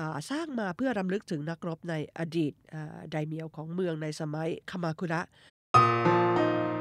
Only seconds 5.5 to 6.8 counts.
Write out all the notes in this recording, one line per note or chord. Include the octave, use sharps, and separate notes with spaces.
A#2 D#6
F3
D#4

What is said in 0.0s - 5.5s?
สร้างมาเพื่อรำลึกถึงนักรบในอดีตไดเมียวของเมืองในสมัยคามาคุระ